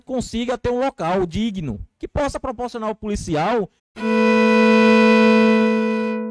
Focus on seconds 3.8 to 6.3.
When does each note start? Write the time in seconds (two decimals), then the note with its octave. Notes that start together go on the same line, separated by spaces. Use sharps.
4.01 A3 B4